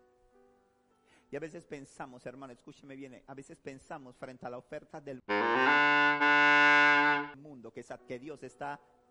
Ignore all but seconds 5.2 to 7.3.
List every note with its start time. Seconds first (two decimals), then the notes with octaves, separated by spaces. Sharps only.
5.29 G#2
5.41 A#2
5.55 C3
5.67 D3
6.21 D3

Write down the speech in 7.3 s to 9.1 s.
mundo que, que Dios está,